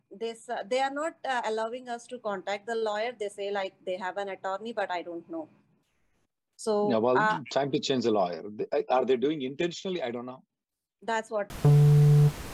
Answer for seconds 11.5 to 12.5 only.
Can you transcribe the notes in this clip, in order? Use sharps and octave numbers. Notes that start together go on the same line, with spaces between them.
D3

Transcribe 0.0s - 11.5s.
they, they are not uh, allowing us to contact the lawyer. They say like they have an attorney, but I don't know. So yeah, well, uh, time to change the lawyer. Are they doing intentionally? I don't know. That's what.